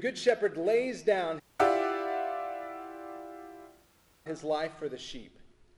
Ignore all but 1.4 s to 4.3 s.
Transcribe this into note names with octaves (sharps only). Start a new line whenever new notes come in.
E4 F4 G4 D5 E5 F#5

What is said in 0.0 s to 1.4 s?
good shepherd lays down